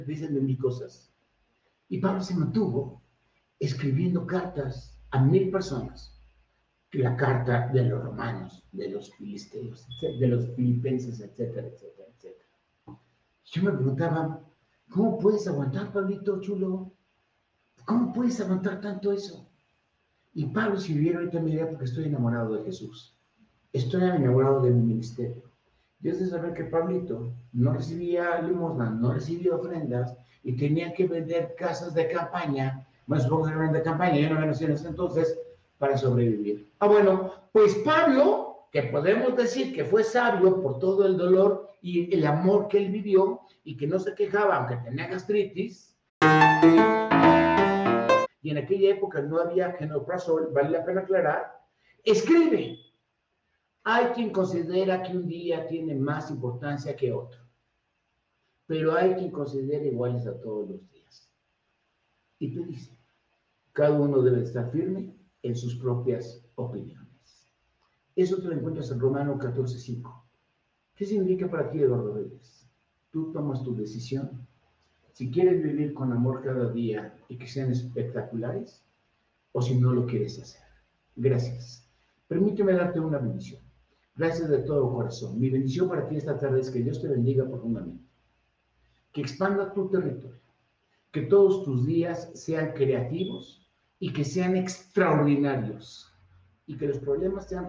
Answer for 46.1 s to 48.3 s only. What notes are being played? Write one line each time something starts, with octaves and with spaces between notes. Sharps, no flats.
D#3
A5
E3
A3
A1
E2
G3
A#2
C5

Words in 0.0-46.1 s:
dicen de mil cosas. Y Pablo se mantuvo escribiendo cartas a mil personas, la carta de los romanos, de los filisteos, de los filipenses, etcétera, etcétera. Yo me preguntaba, ¿cómo puedes aguantar, Pablito chulo? ¿Cómo puedes aguantar tanto eso? Y Pablo, si viviera ahorita mi porque estoy enamorado de Jesús. Estoy enamorado de mi ministerio. Y es de saber que Pablito no recibía limosna, no recibía ofrendas y tenía que vender casas de campaña, más supongo que de campaña, yo no en ese entonces, para sobrevivir. Ah, bueno, pues Pablo, que podemos decir que fue sabio por todo el dolor y el amor que él vivió y que no se quejaba, aunque tenía gastritis,